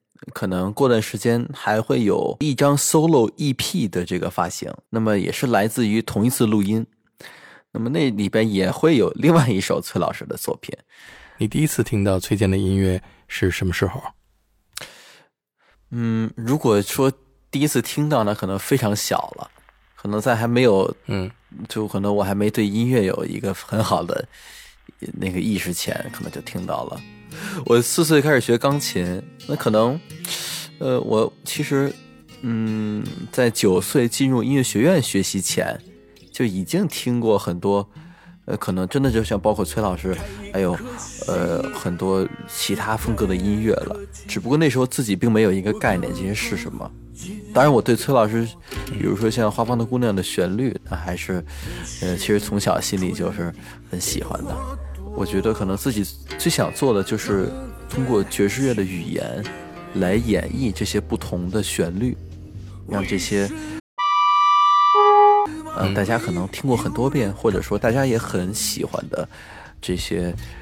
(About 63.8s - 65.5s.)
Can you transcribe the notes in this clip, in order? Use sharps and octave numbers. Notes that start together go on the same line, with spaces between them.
B5 D6
G#4